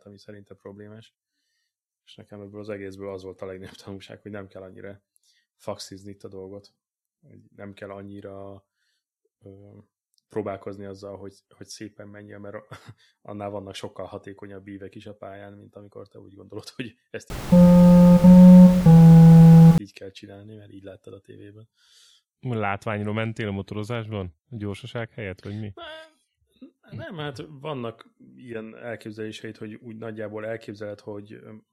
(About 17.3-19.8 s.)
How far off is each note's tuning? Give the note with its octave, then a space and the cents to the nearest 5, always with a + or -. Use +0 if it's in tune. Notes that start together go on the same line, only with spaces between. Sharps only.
F3 +20
F#3 -35
E3 -5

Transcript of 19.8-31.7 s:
így kell csinálni, mert így láttad a tévében. Látványról mentél a motorozásban? A gyorsaság helyett, vagy mi? Nem, hát vannak ilyen elképzeléseit, hogy úgy nagyjából elképzeled, hogy